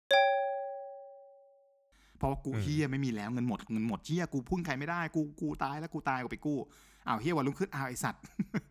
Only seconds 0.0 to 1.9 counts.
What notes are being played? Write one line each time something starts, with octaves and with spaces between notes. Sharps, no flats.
C#5 G5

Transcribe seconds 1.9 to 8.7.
เพราะว่ากูอืมเฮียไม่มีแล้วเงินหมดเงินหมดเฮียกูพึ่งใครไม่ได้กูกูตายแล้วกูตายกูไปกู้อ้าวเฮียวันรุ่งขึ้นอ้าวไอสัตว์